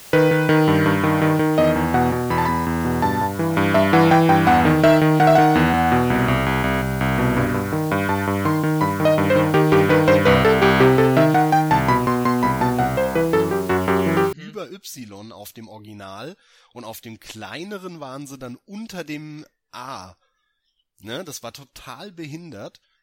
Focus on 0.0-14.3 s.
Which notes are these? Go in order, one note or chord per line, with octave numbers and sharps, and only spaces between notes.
D#3 B4
D#3
D#3
G2
G2
D#3
D#3
D#3
E2 D#5
E2
B2 F#5
B2
E2 B5
A5
E2 B5
E2
B2
G2 A5
G2
E3
G2
G2 E5
E3 F#5
E3 G5
G2 G5
E2 F#5
D#3
D#3 E5
D#3
D#3 F#5
E5
D#3 F#5
E2
E2
B2
C2
C2
C2
C2
C2
C2
B2
G2
G2
D#3
G2
G2 A5
G2
D#3 C6
D#3
G2 B5
D#3
D#5
G2
C5
D#3
D#3 G4
G2 G4
D#3 B4
G2 C5
C2 B4
C2 A4
C2 G4
C3 G4
C3 A4
D#3 E5
D#3 F#5
D#3 G5
C2 A5
B2 B5
B2 C6
B2 C6
C2 B5
B2 A5
C2 F#5
C2 C5
E3 B4
F#2 A4
F#2 G4
F#2 F#4
F#2 G4
E3
G4